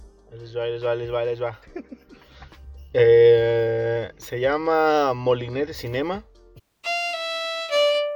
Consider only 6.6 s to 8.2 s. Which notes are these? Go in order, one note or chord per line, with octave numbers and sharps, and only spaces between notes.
F5
E5
D5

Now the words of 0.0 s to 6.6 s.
Les va, les va, les va, les va. Eh, se llama Molinete Cinema.